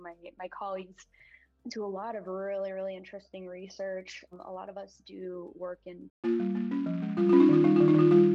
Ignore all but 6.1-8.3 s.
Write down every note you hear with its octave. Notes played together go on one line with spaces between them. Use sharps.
A#3 F4
G3
A#3
C#4
F3
G#3
G3 F4
F4
C#4
D#4
D#3 F4
G3 D#4
F4
D#3
D#4
D#3 F4
G3 F4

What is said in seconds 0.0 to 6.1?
my, my colleagues do a lot of really, really interesting research. A lot of us do work in